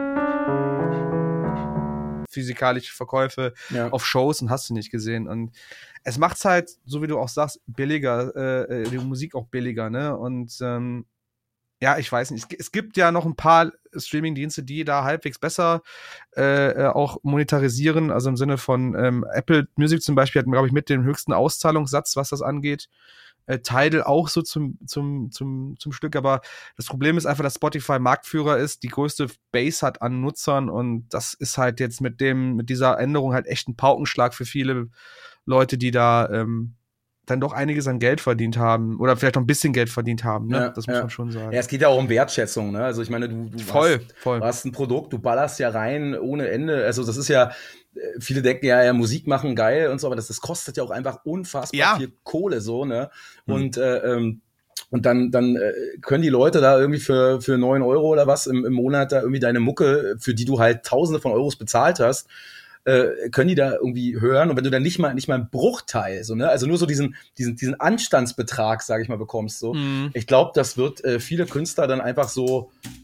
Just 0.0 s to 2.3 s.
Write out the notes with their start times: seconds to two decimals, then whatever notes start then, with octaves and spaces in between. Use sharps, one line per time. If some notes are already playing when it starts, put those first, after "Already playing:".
Already playing: C#4
0.16 D4
0.48 C#3
0.79 E3
1.12 E3
1.44 D2
1.76 D2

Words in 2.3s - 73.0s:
physikalische Verkäufe, ja. auf Shows und hast du nicht gesehen. Und es macht's halt, so wie du auch sagst, billiger, äh, äh, die Musik auch billiger, ne? Und ähm, ja, ich weiß nicht. Es, gibt ja noch ein paar Streaming-Dienste, die da halbwegs besser äh, äh, auch monetarisieren. Also im Sinne von ähm, Apple Music zum Beispiel hat, glaube ich, mit dem höchsten Auszahlungssatz, was das angeht. Äh, Tidal auch so zum, zum, zum, zum Stück. Aber das Problem ist einfach, dass Spotify Marktführer ist, die größte Base hat an Nutzern und das ist halt jetzt mit dem, mit dieser Änderung halt echt ein Paukenschlag für viele Leute, die da ähm, dann doch einiges an Geld verdient haben oder vielleicht noch ein bisschen Geld verdient haben, ne? Ja, das muss ja. man schon sagen. Ja, es geht ja auch um Wertschätzung, ne? Also ich meine, du, du, voll, hast, voll. hast ein Produkt, du ballerst ja rein ohne Ende. Also das ist ja, viele denken ja, ja, Musik machen geil und so, aber das, das kostet ja auch einfach unfassbar ja. viel Kohle so, ne? Mhm. Und äh, ähm, und dann, dann äh, können die Leute da irgendwie für, für neun Euro oder was im, im Monat da irgendwie deine Mucke, für die du halt Tausende von Euros bezahlt hast, äh, können die da irgendwie hören und wenn du dann nicht mal nicht mal einen Bruchteil so ne also nur so diesen diesen diesen Anstandsbetrag sage ich mal bekommst so mhm. ich glaube das wird äh, viele Künstler dann einfach so